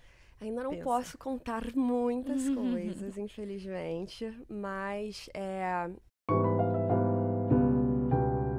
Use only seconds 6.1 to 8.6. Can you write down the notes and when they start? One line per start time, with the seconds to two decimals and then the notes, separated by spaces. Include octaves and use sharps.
6.29 G#2 E3 G3 B3 C#6
6.44 B5
6.59 F5
6.74 E5
6.89 G#2 E3 G3 B3 F5
7.50 C#2 B2 G3 B3
8.11 C#2 B2 G3 B3 G5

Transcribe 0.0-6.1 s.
Ainda não Pensa. posso contar muitas coisas, infelizmente, mas é,